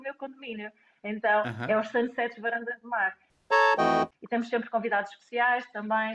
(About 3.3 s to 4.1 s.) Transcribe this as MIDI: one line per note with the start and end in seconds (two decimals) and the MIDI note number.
3.51 3.74 69
3.51 3.74 73
3.51 3.74 81
3.51 3.74 82
3.78 4.03 41
3.78 4.03 52
3.78 4.03 57
3.78 4.03 66
3.78 4.03 75
3.78 4.03 79